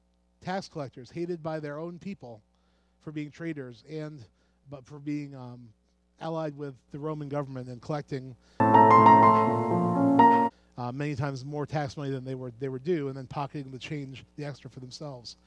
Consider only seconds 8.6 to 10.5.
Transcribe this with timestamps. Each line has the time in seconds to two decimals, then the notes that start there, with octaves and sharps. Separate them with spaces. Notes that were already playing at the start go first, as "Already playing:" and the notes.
Already playing: A2 C4 A5
8.73 A3 A#5
8.91 C6
8.98 A2
9.06 A#5
9.22 A3 C6
9.47 A#2
9.71 F3
9.95 C#4
10.18 A#3 A#5